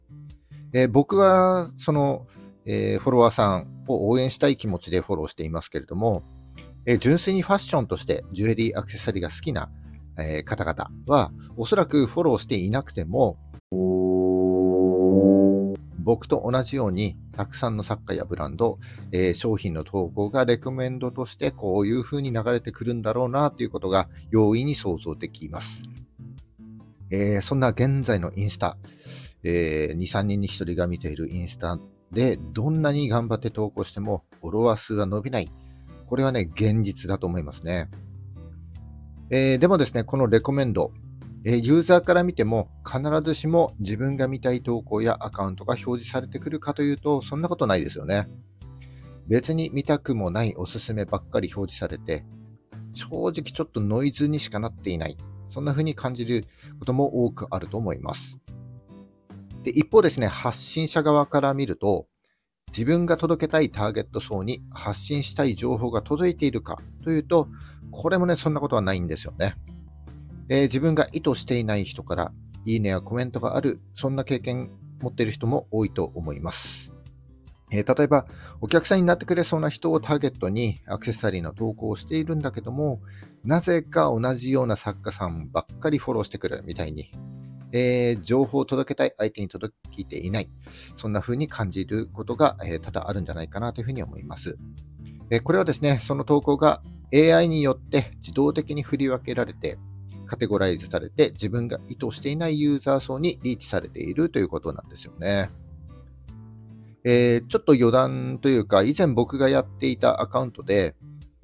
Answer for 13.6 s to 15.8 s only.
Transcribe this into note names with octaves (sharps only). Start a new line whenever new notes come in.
F#2
G2